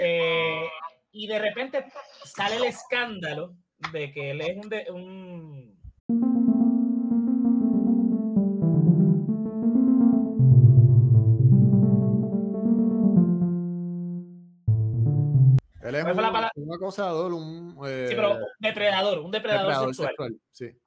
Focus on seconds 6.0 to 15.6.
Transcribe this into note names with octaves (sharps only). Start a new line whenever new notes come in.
A#3
C4
A#3
A3
A#3
A#3
C4
A#3
A3
G3
A#3
A#3
A3
G3
E3
D3
F3
G3
A3
A3
A#3
C4
C4
A#3
A3
A3
C3
A#2
A2
A#2
A2
A#2
A2
A#2
C3
G3
A3
G3
A3
G3
A3
G3
A3
G3
A3
A#3
A3
A3
G3
F3
F3
F3
A2
A2
A#2
D3
D3
C3